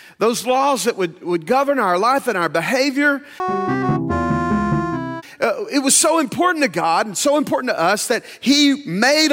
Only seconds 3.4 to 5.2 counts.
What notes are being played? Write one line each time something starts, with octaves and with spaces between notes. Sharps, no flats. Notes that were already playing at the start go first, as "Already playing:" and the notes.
Already playing: F#4
G3
C3 G4
F#4
E3
E2 F4
E3
C#2
E3
C3 E4